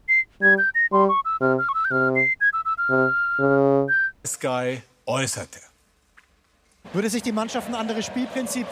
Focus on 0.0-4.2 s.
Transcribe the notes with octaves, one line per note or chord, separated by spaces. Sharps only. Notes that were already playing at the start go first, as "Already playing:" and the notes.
C7
G3 G#6
G6
A#6
G3 C6
C#6
E6
C3 F6
F6
C#6
E6
G6
C3 F6
C7
G#6
E6
E6
F6
C3
C#3
G6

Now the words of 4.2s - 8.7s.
Sky äußerte. Würde sich die Mannschaft ein anderes Spielprinzip